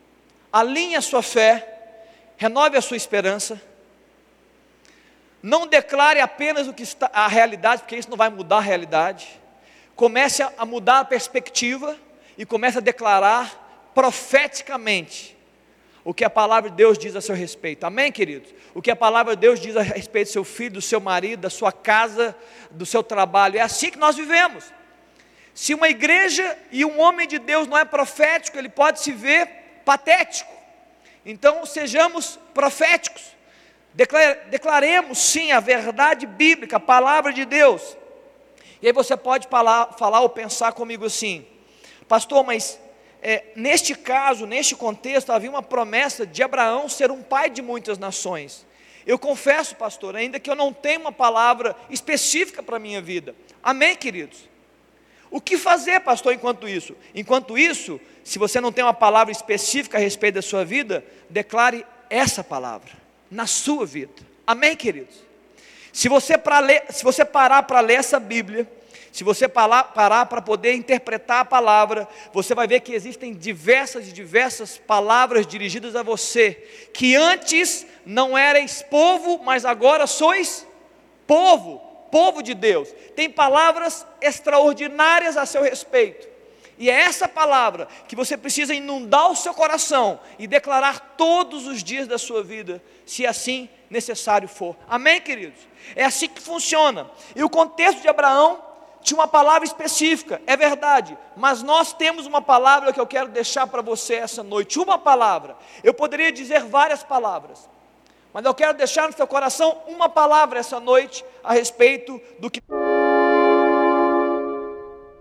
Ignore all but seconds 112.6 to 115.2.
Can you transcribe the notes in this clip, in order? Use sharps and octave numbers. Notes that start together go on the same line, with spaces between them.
C#4 F4 G#4 D5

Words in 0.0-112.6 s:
alinhe a sua fé, renove a sua esperança. Não declare apenas o que está a realidade, porque isso não vai mudar a realidade. Comece a mudar a perspectiva e começa a declarar profeticamente o que a palavra de Deus diz a seu respeito. Amém, queridos? O que a palavra de Deus diz a respeito do seu filho, do seu marido, da sua casa, do seu trabalho. É assim que nós vivemos. Se uma igreja e um homem de Deus não é profético, ele pode se ver patético. Então, sejamos proféticos. Declaremos sim a verdade bíblica, a palavra de Deus. E aí você pode falar, falar ou pensar comigo assim: Pastor, mas é, neste caso, neste contexto, havia uma promessa de Abraão ser um pai de muitas nações. Eu confesso, pastor, ainda que eu não tenha uma palavra específica para a minha vida. Amém, queridos? O que fazer, pastor, enquanto isso? Enquanto isso, se você não tem uma palavra específica a respeito da sua vida, declare essa palavra na sua vida. Amém, queridos? Se você, ler, se você parar para ler essa Bíblia, se você parar para poder interpretar a palavra, você vai ver que existem diversas e diversas palavras dirigidas a você, que antes não erais povo, mas agora sois povo, povo de Deus. Tem palavras extraordinárias a seu respeito. E é essa palavra que você precisa inundar o seu coração e declarar todos os dias da sua vida, se assim necessário for. Amém, queridos? É assim que funciona. E o contexto de Abraão tinha uma palavra específica, é verdade, mas nós temos uma palavra que eu quero deixar para você essa noite, uma palavra. Eu poderia dizer várias palavras, mas eu quero deixar no seu coração uma palavra essa noite a respeito do que